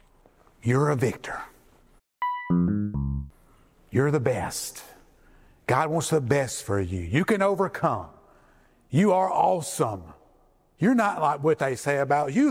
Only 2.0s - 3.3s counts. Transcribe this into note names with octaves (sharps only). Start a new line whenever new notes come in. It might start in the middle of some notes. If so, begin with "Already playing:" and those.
B5
F2
G#2
C#2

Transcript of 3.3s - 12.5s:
You're the best. God wants the best for you. You can overcome. You are awesome. You're not like what they say about you.